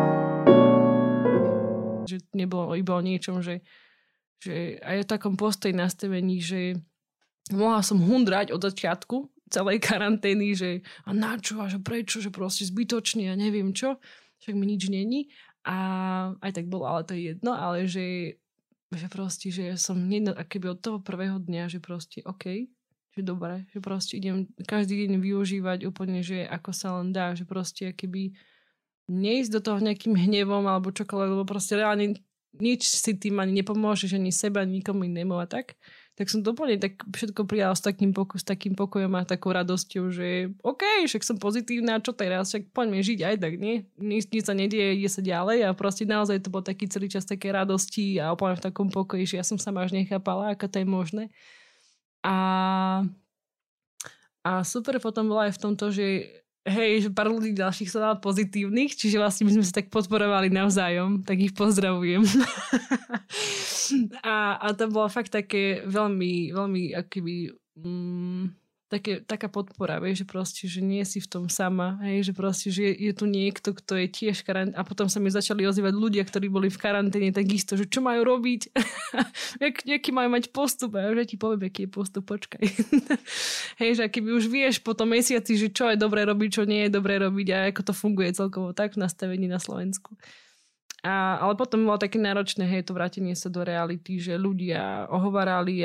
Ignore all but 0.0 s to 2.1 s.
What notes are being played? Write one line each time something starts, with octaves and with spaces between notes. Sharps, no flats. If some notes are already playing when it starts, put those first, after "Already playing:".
Already playing: D#3 F#3 A#3 C#4 D#5
B2 F#3 A3 D4 C#5
B4
A2 F#3 A#3 C5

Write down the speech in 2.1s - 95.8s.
že nebolo iba o niečom, že že aj v takom postoji nastavení, že mohla som hundrať od začiatku celej karantény, že a na čo, a že prečo, že proste zbytočne a neviem čo, však mi nič není. A aj tak bolo, ale to je jedno, ale že, že proste, že som nedno, keby od toho prvého dňa, že proste OK, že dobre, že proste idem každý deň využívať úplne, že ako sa len dá, že proste keby neísť do toho nejakým hnevom alebo čokoľvek, lebo proste reálne nič si tým ani nepomôžeš, ani seba, ani nikomu inému a tak. Tak som doplne tak všetko prijala s takým, poko- s takým pokojom a takou radosťou, že OK, však som pozitívna, čo teraz, však poďme žiť aj tak, nie? Nič, nič sa nedieje, ide sa ďalej a proste naozaj to bol taký celý čas také radosti a úplne v takom pokoji, že ja som sa až nechápala, ako to je možné. A, a super potom bola aj v tomto, že hej, že pár ľudí ďalších sa dala pozitívnych, čiže vlastne my sme sa tak podporovali navzájom, tak ich pozdravujem. a, a to bolo fakt také veľmi, veľmi akýby, mm, také, taká podpora, vieš, že proste, že nie si v tom sama, hej, že proste, že je, je tu niekto, kto je tiež karanténe a potom sa mi začali ozývať ľudia, ktorí boli v karanténe takisto, že čo majú robiť, Jak, aký majú mať postup, a ja ti poviem, aký je postup, počkaj. hej, že keby už vieš po tom mesiaci, že čo je dobré robiť, čo nie je dobré robiť a ako to funguje celkovo tak v nastavení na Slovensku. A, ale potom bolo také náročné, hej, to vrátenie sa do reality, že ľudia ohovarali